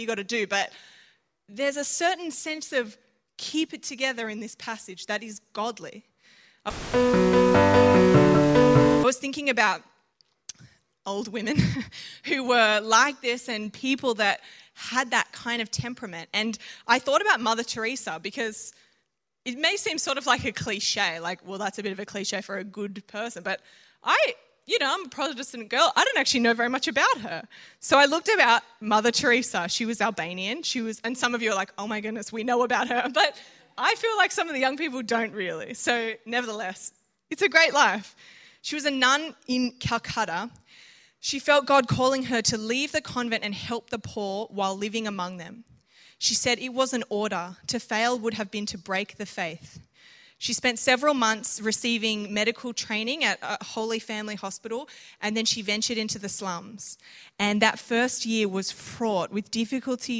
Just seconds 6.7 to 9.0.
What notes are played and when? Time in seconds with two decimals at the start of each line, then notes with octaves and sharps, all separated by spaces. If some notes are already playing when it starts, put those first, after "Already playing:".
6.94 B3
7.13 F#3
7.33 B3
7.55 G2
7.74 B3
7.94 F#3
8.14 D3
8.35 D3
8.55 B3
8.75 D3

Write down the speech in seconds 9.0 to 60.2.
was thinking about old women who were like this and people that had that kind of temperament. And I thought about Mother Teresa because it may seem sort of like a cliche, like, well, that's a bit of a cliche for a good person, but I, you know, I'm a Protestant girl. I don't actually know very much about her. So I looked about Mother Teresa. She was Albanian. She was, and some of you are like, oh my goodness, we know about her. But I feel like some of the young people don't really. So, nevertheless, it's a great life. She was a nun in Calcutta. She felt God calling her to leave the convent and help the poor while living among them. She said it was an order. To fail would have been to break the faith. She spent several months receiving medical training at a Holy Family Hospital, and then she ventured into the slums. And that first year was fraught with difficulty,